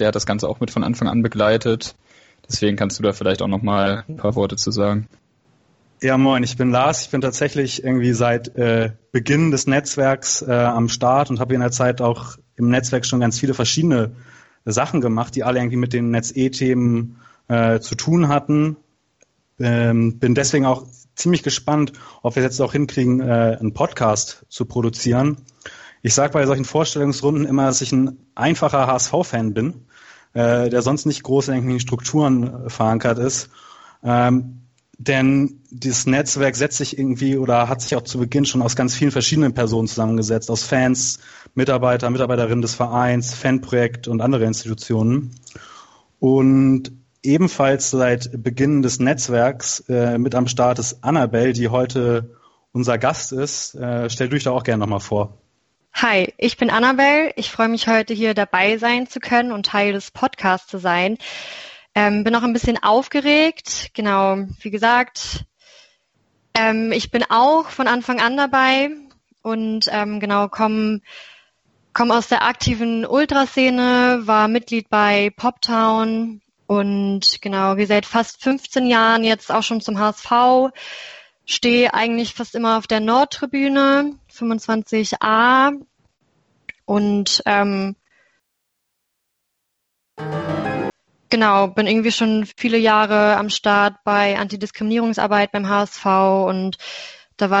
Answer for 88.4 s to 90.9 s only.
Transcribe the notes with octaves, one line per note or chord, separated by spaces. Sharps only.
D#3 A4
G1 E3 D5
G#1 D#4 E4
C#3 C5 G5 G#6 D#7
C#3 F3 G3 A#4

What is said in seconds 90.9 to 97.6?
Genau, bin irgendwie schon viele Jahre am Start bei Antidiskriminierungsarbeit beim HSV und da war